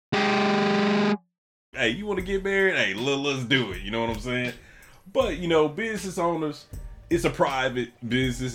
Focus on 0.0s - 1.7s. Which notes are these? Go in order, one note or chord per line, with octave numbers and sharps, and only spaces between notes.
G#3 G4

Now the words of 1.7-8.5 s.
Hey, you want to get married? Hey, let, let's do it. You know what I'm saying? But you know, business owners, it's a private business.